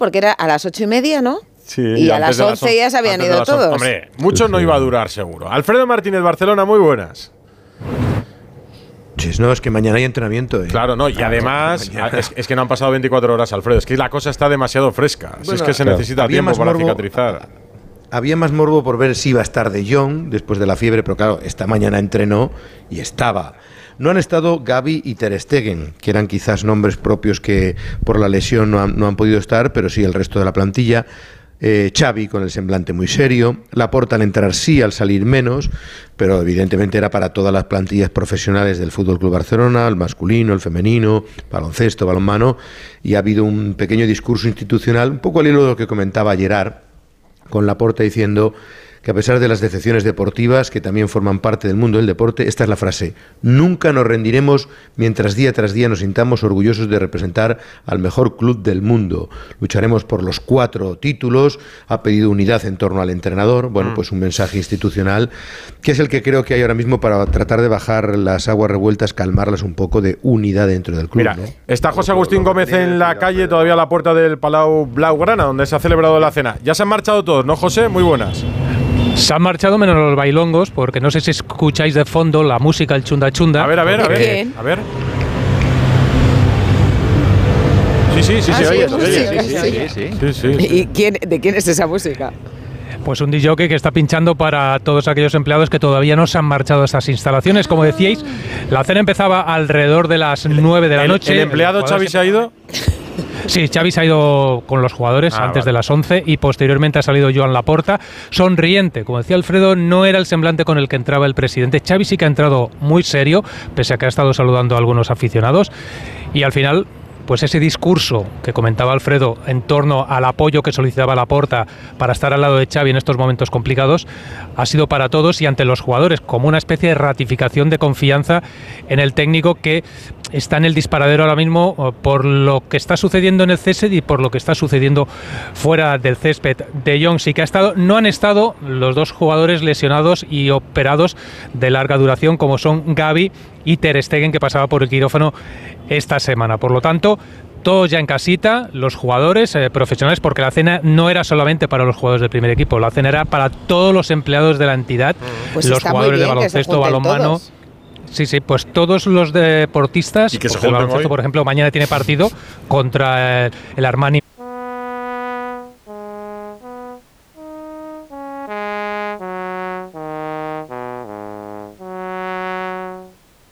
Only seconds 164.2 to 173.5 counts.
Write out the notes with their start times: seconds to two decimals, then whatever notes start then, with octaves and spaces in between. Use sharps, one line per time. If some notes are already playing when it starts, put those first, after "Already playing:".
164.40 B3
165.88 G#3
166.62 B3
167.37 D#4
168.11 C#4
168.48 G#3
169.21 F#3
169.96 D#3
170.70 B2
171.06 G#2
171.80 F#3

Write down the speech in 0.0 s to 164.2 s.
Porque era a las ocho y media, ¿no? Sí, y a las de 11 ya se habían ido todos. Hombre, mucho no iba a durar seguro. Alfredo Martínez, Barcelona, muy buenas. No, es que mañana hay entrenamiento. eh. Claro, no, y además es, es que no han pasado 24 horas, Alfredo. Es que la cosa está demasiado fresca. Si es que se claro. necesita Había tiempo más para morbo. cicatrizar. Había más morbo por ver si iba a estar de Jong después de la fiebre, pero claro, esta mañana entrenó y estaba. No han estado Gaby y Ter Stegen, que eran quizás nombres propios que por la lesión no han, no han podido estar, pero sí el resto de la plantilla. Eh, Xavi con el semblante muy serio, Laporta al entrar sí, al salir menos, pero evidentemente era para todas las plantillas profesionales del Fútbol Club Barcelona, el masculino, el femenino, baloncesto, balonmano, y ha habido un pequeño discurso institucional, un poco al hilo de lo que comentaba Gerard, con Laporta diciendo que a pesar de las decepciones deportivas, que también forman parte del mundo del deporte, esta es la frase, nunca nos rendiremos mientras día tras día nos sintamos orgullosos de representar al mejor club del mundo. Lucharemos por los cuatro títulos, ha pedido unidad en torno al entrenador, bueno, Mm. pues un mensaje institucional, que es el que creo que hay ahora mismo para tratar de bajar las aguas revueltas, calmarlas un poco de unidad dentro del club. Mira, ¿no? está José Agustín Gómez en la calle, todavía a la puerta del Palau Blaugrana, donde se ha celebrado la cena. Ya se han marchado todos, ¿no, José? Muy buenas. Se han marchado menos los bailongos, porque no sé si escucháis de fondo la música, el chunda chunda. A ver, a ver, a ver. A ver. Sí, sí, sí, Ah, se sí, oye, es se oye. música, Sí, sí, sí, sí. Sí, sí. ¿Y quién, de quién es esa música? Pues un DJ que está pinchando para todos aquellos empleados que todavía no se han marchado a estas instalaciones. Como decíais, la cena empezaba alrededor de las 9 de la ¿El- noche. el empleado Xavi jugadores se ha ido? Sí, Xavi se ha ido con los jugadores Ah, antes vale. de las 11 y posteriormente ha salido Joan Laporta, sonriente. Como decía Alfredo, no era el semblante con el que entraba el presidente. Xavi sí que ha entrado muy serio, pese a que ha estado saludando a algunos aficionados. Y al final, pues ese discurso que comentaba Alfredo en torno al apoyo que solicitaba Laporta para estar al lado de Xavi en estos momentos complicados, ha sido para todos y ante los jugadores como una especie de ratificación de confianza en el técnico que está en el disparadero ahora mismo eh, por lo que está sucediendo en el césped y por lo que está sucediendo fuera del césped. De Jong sí que ha estado, no han estado los dos jugadores lesionados y operados de larga duración como son Gaby y Ter Stegen que pasaba por el quirófano esta semana. Por lo tanto, todos ya en casita, los jugadores eh, profesionales, porque la cena no era solamente para los jugadores del primer equipo, la cena era para todos los empleados de la entidad, Pues los jugadores de baloncesto, balonmano. todos. Sí, sí, pues todos los deportistas, Y que se porque el junten baloncesto, hoy. por ejemplo, mañana tiene partido contra el, el Armani